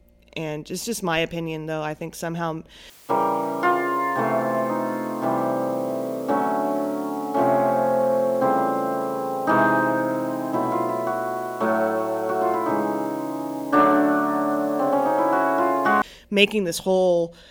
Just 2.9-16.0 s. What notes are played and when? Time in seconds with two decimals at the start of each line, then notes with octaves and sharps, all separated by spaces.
3.09 C#3 E3 G3 A#4
3.63 F4
4.15 C3 E3 A3
4.69 D#4
5.22 C3 E3 G3
6.28 D3 F#3 A3 C#4
7.34 C3 F3 A3 C#4
8.41 C#3 E3 G3 C4
9.47 C3 E3 G#3 D#4
10.53 B2 F#3 A3 E4
10.72 F4
10.89 E4
11.07 F#4
11.60 A2 F#3 A3
12.29 F#4
12.41 F4
12.54 E4
12.66 C#3 E3 G#3 D#4
13.72 D3 F#3 A3 D4
14.79 C#3 F#3 A3 C4
14.92 C#4
15.06 D#4
15.18 E4
15.32 F#4
15.58 F4
15.85 G#3 F#4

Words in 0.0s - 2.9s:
and it's just my opinion, though. I think somehow